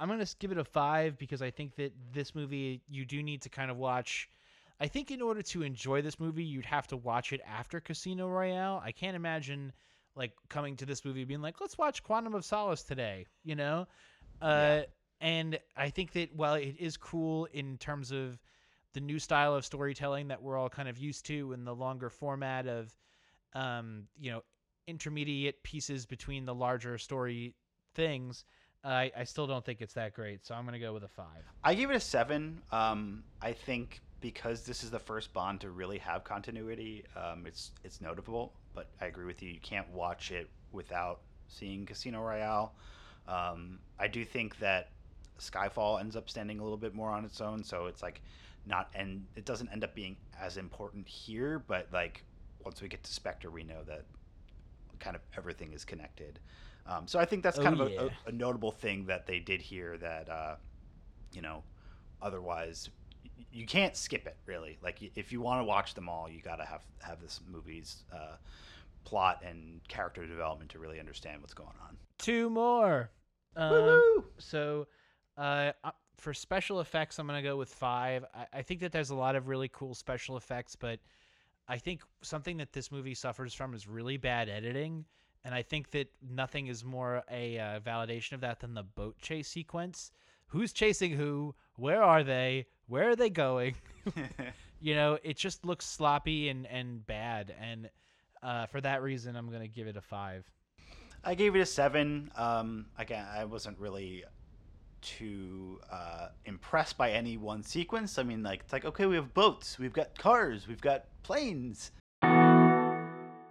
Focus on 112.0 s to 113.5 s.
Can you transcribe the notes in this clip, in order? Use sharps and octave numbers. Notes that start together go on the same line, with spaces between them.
E3 B3 F#4 A4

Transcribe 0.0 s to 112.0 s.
I'm going to give it a five because I think that this movie, you do need to kind of watch. I think in order to enjoy this movie, you'd have to watch it after Casino Royale. I can't imagine like coming to this movie being like, let's watch Quantum of Solace today, you know? Uh, And I think that while it is cool in terms of the new style of storytelling that we're all kind of used to and the longer format of um, you know intermediate pieces between the larger story things I, I still don't think it's that great so i'm going to go with a five I gave it a seven. Um, I think because this is the first Bond to really have continuity, um, it's it's notable. But I agree with you. You can't watch it without seeing Casino Royale. Um, I do think that Skyfall ends up standing a little bit more on its own, so it's like not and it doesn't end up being as important here. But like once we get to Spectre, we know that kind of everything is connected. Um, so I think that's Oh, kind of a, yeah. a, a notable thing that they did here that uh, you know otherwise you can't skip it really. Like if you want to watch them all, you got to have have this movie's uh, plot and character development to really understand what's going on. two more um, Woo-hoo! so uh, uh, for special effects i'm going to go with five. I, I think that there's a lot of really cool special effects but i think something that this movie suffers from is really bad editing and i think that nothing is more a uh, validation of that than the boat chase sequence. Who's chasing who? Where are they? Where are they going? You know, it just looks sloppy and and bad, and uh, for that reason, I'm gonna give it a five. I gave it a seven. Um, again, I wasn't really too uh, impressed by any one sequence. I mean, like it's like okay, we have boats, we've got cars, we've got planes.